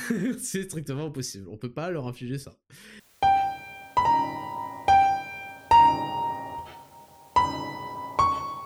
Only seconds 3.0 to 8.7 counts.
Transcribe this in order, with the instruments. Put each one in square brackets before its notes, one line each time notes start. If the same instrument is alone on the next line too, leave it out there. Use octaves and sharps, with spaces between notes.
[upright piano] G5
B5
A#5
G5
A#5
B5
C#6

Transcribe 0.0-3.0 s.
c'est strictement impossible. On peut pas leur infliger ça.